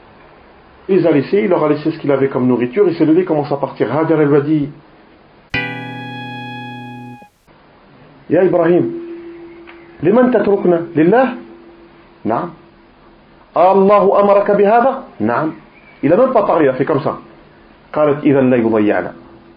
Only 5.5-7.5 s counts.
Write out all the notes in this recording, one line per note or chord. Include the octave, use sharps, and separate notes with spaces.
B2 E3 C#4 G4 B4 F5 G#5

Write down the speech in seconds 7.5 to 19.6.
يا إبراهيم لمن تتركنا لله نعم الله أمرك بهذا نعم إذا ما pas parlé il a fait comme ça قالت إذا لا يضيعنا